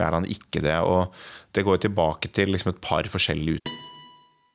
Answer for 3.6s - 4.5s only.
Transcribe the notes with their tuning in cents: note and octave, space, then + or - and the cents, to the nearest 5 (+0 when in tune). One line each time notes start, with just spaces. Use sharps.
B5 +0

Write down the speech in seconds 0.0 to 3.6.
er han ikke det. og Det går tilbake til liksom et par forskjellige